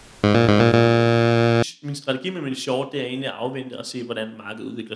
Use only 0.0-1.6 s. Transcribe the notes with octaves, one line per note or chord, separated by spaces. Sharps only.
G#2
A#2
G#2
A#2
A#2